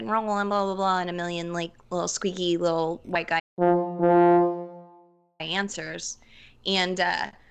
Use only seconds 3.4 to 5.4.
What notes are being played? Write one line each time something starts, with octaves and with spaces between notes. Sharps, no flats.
F3
F3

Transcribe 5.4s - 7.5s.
answers. And uh,